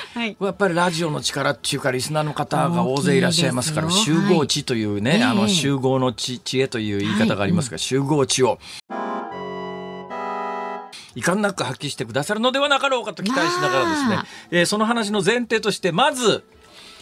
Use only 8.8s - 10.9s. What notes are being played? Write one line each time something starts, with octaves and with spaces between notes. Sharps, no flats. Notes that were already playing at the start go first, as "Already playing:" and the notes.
G3 G#3 A#3 C4 E4 F4
F#2 C#3 B5
G3 B3 G#4 D#5 E5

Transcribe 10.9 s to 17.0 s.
遺憾なく発揮してくださるのではなかろうかと期待しながらですね、えー、その話の前提としてまず